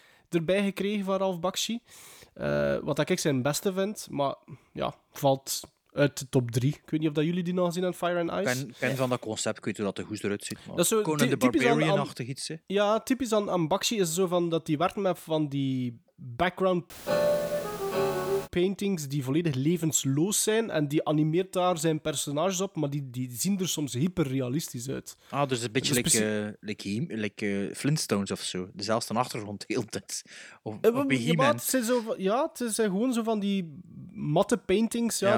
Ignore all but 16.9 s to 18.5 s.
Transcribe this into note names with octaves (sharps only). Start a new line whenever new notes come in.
E2 C3 F3 A3 D4 D5
D5
G#4
G4
F#2 D3 F#3 A3 G4
F#4
G4